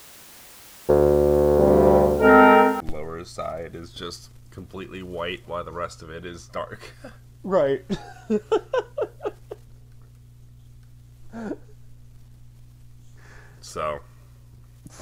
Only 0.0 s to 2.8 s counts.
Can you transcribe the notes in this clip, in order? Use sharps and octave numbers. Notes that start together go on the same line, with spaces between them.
D2
G2 C3 G3
G#3 C4 A4 A#4